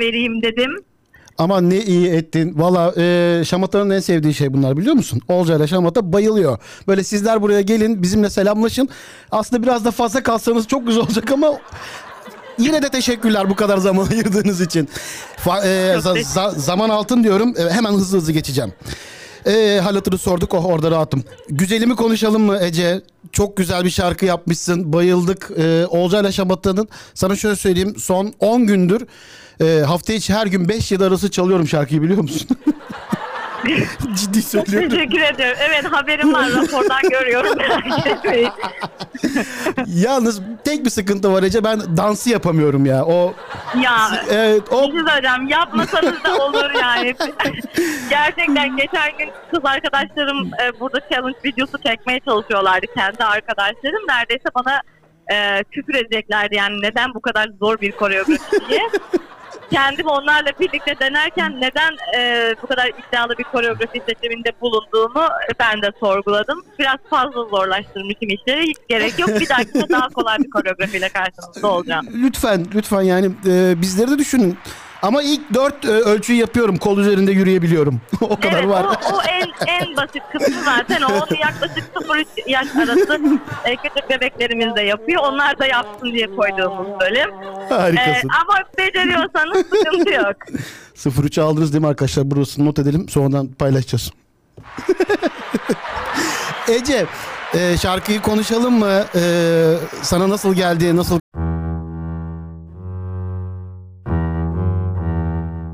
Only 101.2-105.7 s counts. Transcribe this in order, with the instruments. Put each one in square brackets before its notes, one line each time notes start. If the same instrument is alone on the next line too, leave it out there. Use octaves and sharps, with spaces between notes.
[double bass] E2
E2
F#2
E2
F#2
E2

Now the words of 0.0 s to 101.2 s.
vereyim dedim. Ama ne iyi ettin. Valla e, Şamata'nın en sevdiği şey bunlar biliyor musun? Olca ile Şamata bayılıyor. Böyle sizler buraya gelin bizimle selamlaşın. Aslında biraz da fazla kalsanız çok güzel olacak ama yine de teşekkürler bu kadar zaman ayırdığınız için. Fa- e, za- za- zaman altın diyorum. E, hemen hızlı hızlı geçeceğim. E, halatını sorduk. Oh orada rahatım. Güzelimi konuşalım mı Ece? Çok güzel bir şarkı yapmışsın. Bayıldık. E, Olca ile Şamata'nın sana şöyle söyleyeyim. Son 10 gündür e, hafta içi her gün 5 yıl arası çalıyorum şarkıyı biliyor musun? Ciddi söylüyorum. Teşekkür ediyorum. Evet haberim var, rapordan görüyorum. Yalnız tek bir sıkıntı var Ece. Ben dansı yapamıyorum ya. O ya evet o bir şey söyleyeceğim. Yapmasanız da olur yani. Gerçekten geçen gün kız arkadaşlarım e, burada challenge videosu çekmeye çalışıyorlardı. Kendi arkadaşlarım neredeyse bana e, küfür edeceklerdi yani neden bu kadar zor bir koreografi diye. Kendim onlarla birlikte denerken neden e, bu kadar iddialı bir koreografi seçiminde bulunduğumu ben de sorguladım. Biraz fazla zorlaştırmışım işleri. Hiç gerek yok. Bir dahakine daha kolay bir koreografiyle karşınızda olacağım. lütfen lütfen yani e, bizleri de düşünün. Ama ilk dört e, ölçüyü yapıyorum. Kol üzerinde yürüyebiliyorum. o kadar evet, var. O, o en en basit kısmı zaten o. Onu yaklaşık 0-3 yaş arası e, küçük bebeklerimiz de yapıyor. Onlar da yapsın diye koyduğumuz bölüm. E, Harikasın. ama beceriyorsanız sıkıntı yok. 03'ü aldınız değil mi arkadaşlar? Burası not edelim. Sonradan paylaşacağız. Ece e, şarkıyı konuşalım mı? E, sana nasıl geldi? Nasıl